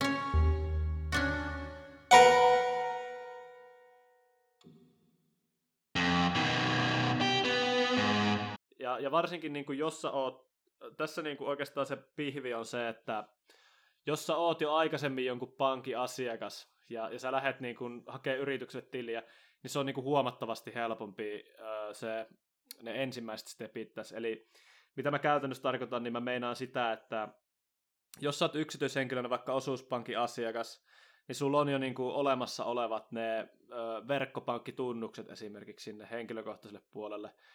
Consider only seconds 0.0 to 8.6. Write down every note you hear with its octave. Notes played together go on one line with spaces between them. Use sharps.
C#4 C#5
D#2
C#4 D4 F#4
A#4 B4 F#5
F2
B2 D#3
G4
B3
G#2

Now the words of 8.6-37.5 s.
Ja, ja varsinkin niin kuin, jos sä oot, tässä niin kuin oikeastaan se pihvi on se, että jos sä oot jo aikaisemmin jonkun pankin asiakas, ja, ja sä lähdet niin kuin, hakemaan yritykset tiliä, niin se on niin kuin, huomattavasti helpompi ö, se, ne ensimmäiset stepit tässä. Eli mitä mä käytännössä tarkoitan, niin mä meinaan sitä, että jos sä oot yksityishenkilönä vaikka osuuspankin asiakas, niin sulla on jo niin kuin olemassa olevat ne verkkopankkitunnukset esimerkiksi sinne henkilökohtaiselle puolelle,